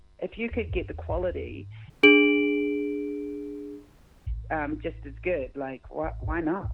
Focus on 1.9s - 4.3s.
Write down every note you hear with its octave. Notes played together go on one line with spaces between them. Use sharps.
D4 G#4 D7 F#7